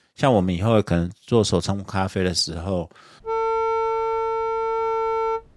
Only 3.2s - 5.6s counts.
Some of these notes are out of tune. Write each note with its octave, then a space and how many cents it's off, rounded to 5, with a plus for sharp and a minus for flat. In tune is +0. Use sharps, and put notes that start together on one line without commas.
A4 +40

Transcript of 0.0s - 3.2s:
像我们以后可能做手冲咖啡的时候，